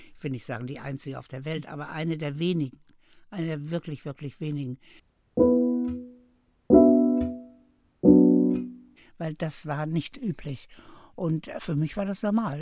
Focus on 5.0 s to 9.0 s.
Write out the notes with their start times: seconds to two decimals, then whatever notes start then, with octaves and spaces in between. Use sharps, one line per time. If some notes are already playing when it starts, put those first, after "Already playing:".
5.37 B3 E4 B4
6.70 B3 D4 F#4 B4 E5
8.03 F#3 B3 D4